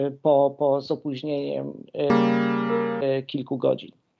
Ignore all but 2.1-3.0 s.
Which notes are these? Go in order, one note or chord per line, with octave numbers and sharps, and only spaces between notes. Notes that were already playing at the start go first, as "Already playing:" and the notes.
Already playing: C#3 G3 A#3 G#4
A#4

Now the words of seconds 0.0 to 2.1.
po, po z opóźnieniem